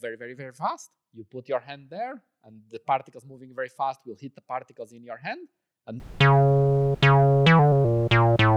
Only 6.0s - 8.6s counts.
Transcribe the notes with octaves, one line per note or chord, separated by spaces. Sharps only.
C#3
C#3
E3
D3
C#3
A#2
A#2
A2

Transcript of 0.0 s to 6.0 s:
very, very, very fast, you put your hand there, and the particles moving very fast will hit the particles in your hand, and